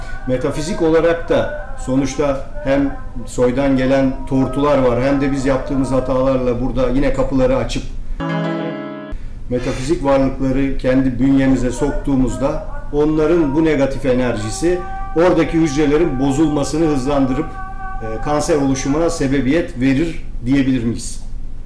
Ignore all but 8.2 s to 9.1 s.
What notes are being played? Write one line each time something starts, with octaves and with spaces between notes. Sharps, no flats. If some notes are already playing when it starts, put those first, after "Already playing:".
Already playing: E3 C#4
G#3
E4
D3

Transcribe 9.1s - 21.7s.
metafizik varlıkları kendi bünyemize soktuğumuzda onların bu negatif enerjisi oradaki hücrelerin bozulmasını hızlandırıp e, kanser oluşumuna sebebiyet verir diyebilir miyiz?